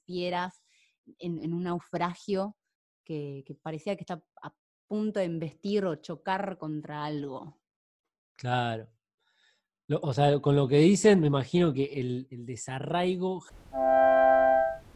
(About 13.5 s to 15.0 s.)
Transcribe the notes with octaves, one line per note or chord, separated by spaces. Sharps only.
C4 F4 E5 G5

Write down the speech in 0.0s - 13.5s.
fieras en, en un naufragio que, que parecía que está a punto de embestir o chocar contra algo. Claro. Lo- o sea, con lo que dicen, me imagino que el, el desarraigo